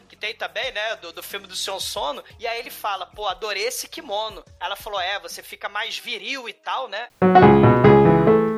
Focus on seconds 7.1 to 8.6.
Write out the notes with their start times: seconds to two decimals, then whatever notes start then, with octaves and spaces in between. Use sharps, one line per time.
7.22 F#3
7.35 F#4
7.42 C#2 G#4
7.63 B2
7.84 C#2 G#4
8.05 E3
8.27 A3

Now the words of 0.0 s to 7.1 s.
Que tem também, né? Do, do filme do Sion Sono. E aí ele fala, pô, adorei esse kimono. Ela falou, é, você fica mais viril e tal, né?